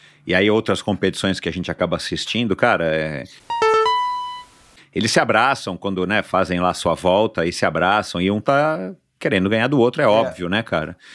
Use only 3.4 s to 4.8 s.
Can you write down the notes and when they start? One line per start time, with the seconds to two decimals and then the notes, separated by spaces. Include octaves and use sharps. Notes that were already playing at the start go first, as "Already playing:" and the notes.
3.50 A#5
3.62 A4
3.74 A4
3.86 B5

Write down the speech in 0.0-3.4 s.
e aí outras competições que a gente acaba assistindo, cara, é,